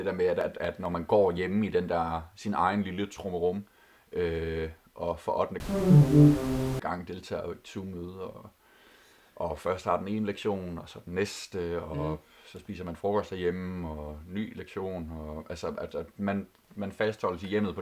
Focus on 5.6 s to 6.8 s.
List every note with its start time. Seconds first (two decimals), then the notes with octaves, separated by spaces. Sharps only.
5.69 G3
5.80 F#3
5.90 D3
6.01 C3
6.12 D3